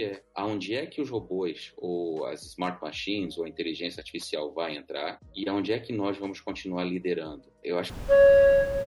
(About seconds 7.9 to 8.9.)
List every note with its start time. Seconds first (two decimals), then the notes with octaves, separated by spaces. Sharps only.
8.09 C#5